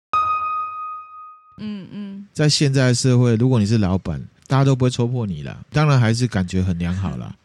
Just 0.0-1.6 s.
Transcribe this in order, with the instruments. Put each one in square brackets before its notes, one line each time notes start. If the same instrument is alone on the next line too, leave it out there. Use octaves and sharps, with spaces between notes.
[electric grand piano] D#6